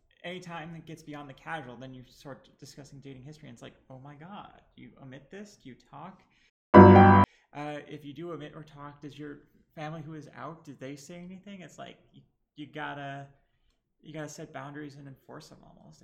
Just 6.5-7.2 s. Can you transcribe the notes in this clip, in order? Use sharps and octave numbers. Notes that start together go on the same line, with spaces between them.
G1 G2 F#3 B5
G5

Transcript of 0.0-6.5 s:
anytime that gets beyond the casual then you start discussing dating history and it's like oh my god you omit this? Do you talk?